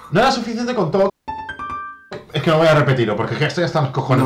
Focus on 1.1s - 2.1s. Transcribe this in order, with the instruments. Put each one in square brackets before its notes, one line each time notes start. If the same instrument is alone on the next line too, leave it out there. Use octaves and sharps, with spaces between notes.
[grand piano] A5
A5
G6
D6
D6